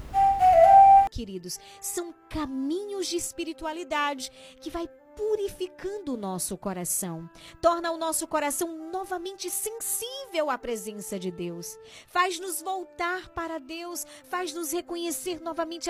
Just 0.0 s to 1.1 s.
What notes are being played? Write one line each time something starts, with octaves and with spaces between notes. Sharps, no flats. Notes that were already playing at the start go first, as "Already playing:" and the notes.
G5
F#5
E5
G5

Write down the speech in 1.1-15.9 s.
queridos, são caminhos de espiritualidade que vai purificando o nosso coração, torna o nosso coração novamente sensível à presença de Deus, faz-nos voltar para Deus, faz-nos reconhecer novamente